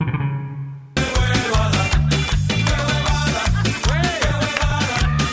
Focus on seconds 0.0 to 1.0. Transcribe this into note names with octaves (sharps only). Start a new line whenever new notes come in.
D#3
B2
D3
C#3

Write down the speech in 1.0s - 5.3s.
huevada! ¡Ay, qué huevada!